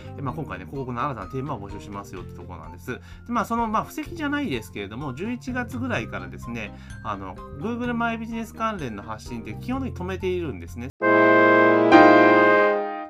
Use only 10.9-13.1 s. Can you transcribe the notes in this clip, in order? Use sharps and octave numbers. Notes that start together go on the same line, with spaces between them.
A#2 G#3 E4 C5
D#4 F4 C5 G5